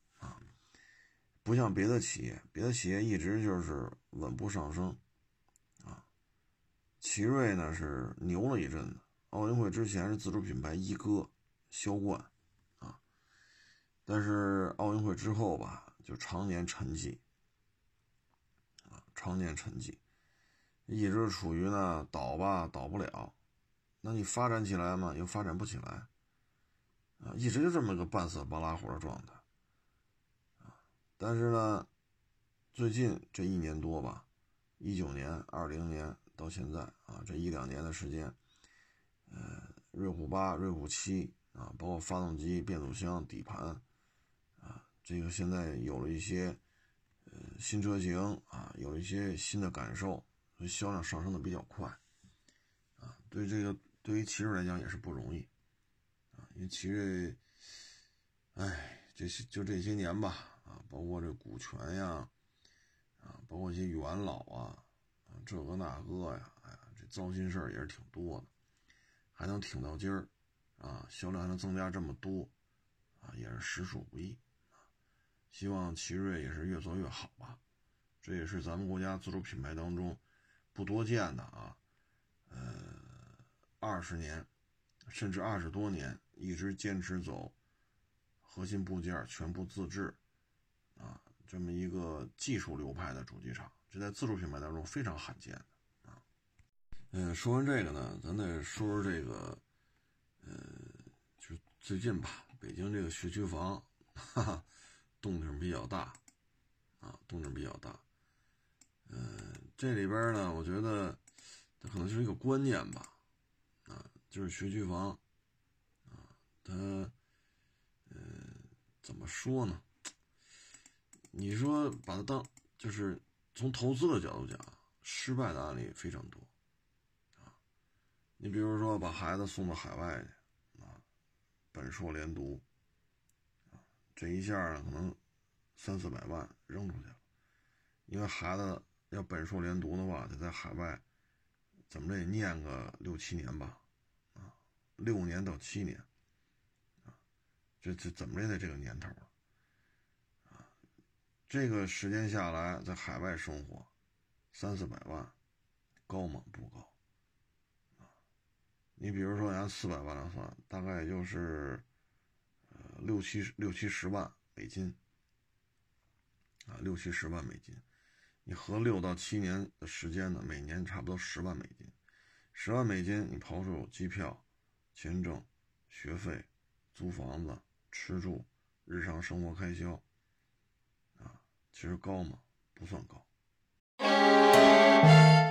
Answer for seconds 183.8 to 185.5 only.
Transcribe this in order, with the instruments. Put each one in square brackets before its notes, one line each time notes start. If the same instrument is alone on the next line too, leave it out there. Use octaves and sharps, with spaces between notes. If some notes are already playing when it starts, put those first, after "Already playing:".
[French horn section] G#3 [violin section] C#4 G4
[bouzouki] A3
[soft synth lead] D#3 [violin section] A4 F5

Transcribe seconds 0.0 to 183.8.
啊，不像别的企业，别的企业一直就是稳步上升。啊奇瑞呢是牛了一阵子，奥运会之前是自主品牌一哥，销冠，啊，但是奥运会之后吧，就常年沉寂，常年沉寂，一直处于呢倒吧倒不了，那你发展起来嘛又发展不起来，啊，一直就这么个半死不拉活的状态，啊，但是呢，最近这一年多吧，一九年、二零年。到现在啊，这一两年的时间，呃，瑞虎八、瑞虎七啊，包括发动机、变速箱、底盘，啊，这个现在有了一些新车型啊，有一些新的感受，所以销量上升的比较快，啊，对这个对于奇瑞来讲也是不容易，啊，因为奇瑞，哎，这些就这些年吧，啊，包括这股权呀，啊，包括一些元老啊。啊这个那个呀，哎呀，这糟心事儿也是挺多的，还能挺到今儿，啊，销量还能增加这么多，啊，也是实属不易，希望奇瑞也是越做越好吧，这也是咱们国家自主品牌当中不多见的啊，呃，二十年甚至二十多年一直坚持走核心部件全部自制，啊，这么一个技术流派的主机厂。这在自主品牌当中非常罕见的啊。嗯，说完这个呢，咱再说说这个，呃，就最近吧，北京这个学区房，哈哈，动静比较大，啊，动静比较大。嗯，这里边呢，我觉得它可能就是一个观念吧，啊，就是学区房，啊，它，呃，怎么说呢？你说把它当就是。从投资的角度讲，失败的案例非常多，啊，你比如说把孩子送到海外去，啊，本硕连读，这一下呢可能三四百万扔出去了，因为孩子要本硕连读的话，得在海外怎么着也念个六七年吧，啊，六年到七年，啊，这这怎么着也得这个年头了。这个时间下来，在海外生活，三四百万，高吗？不高，啊，你比如说按四百万来算，大概也就是六七六七十万美金啊，六七十万美金。你合六到七年的时间呢，每年差不多十万美金。十万美金，你刨除机票、签证、学费、租房子、吃住、日常生活开销，啊，其实高吗？不算高，